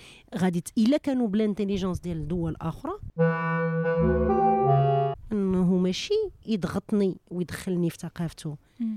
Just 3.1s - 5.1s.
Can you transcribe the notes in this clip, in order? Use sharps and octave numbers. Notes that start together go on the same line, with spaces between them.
E3
E3
D2
G4
C#3